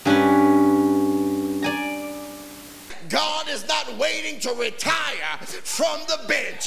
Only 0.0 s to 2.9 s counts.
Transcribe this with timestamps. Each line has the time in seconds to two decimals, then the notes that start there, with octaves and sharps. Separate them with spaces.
0.05 G2 C#4 A#4 B4
1.62 D5 G#5 A#5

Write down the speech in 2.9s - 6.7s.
God is not waiting to retire from the bench.